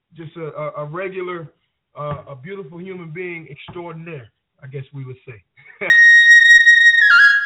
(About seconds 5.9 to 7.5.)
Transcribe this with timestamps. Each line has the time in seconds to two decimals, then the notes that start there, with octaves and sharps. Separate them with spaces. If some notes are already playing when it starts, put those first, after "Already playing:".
Already playing: A#6
7.02 G#6
7.11 F6
7.19 G#6